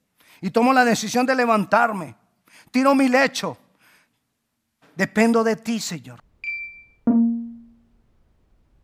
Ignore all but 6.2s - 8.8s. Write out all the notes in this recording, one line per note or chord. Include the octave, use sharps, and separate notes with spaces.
D7
A#3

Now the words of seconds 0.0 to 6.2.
Y tomo la decisión de levantarme tiro mi lecho. Dependo de ti, Señor.